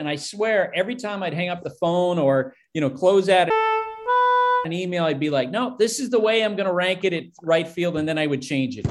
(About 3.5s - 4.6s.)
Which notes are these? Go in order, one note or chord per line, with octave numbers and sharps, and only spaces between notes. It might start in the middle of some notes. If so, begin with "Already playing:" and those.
Already playing: A4
B4